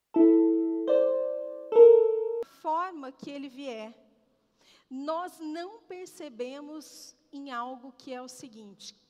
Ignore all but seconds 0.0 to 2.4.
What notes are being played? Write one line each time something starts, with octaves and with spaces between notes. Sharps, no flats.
E4 A4
C5 D5
A4 A#4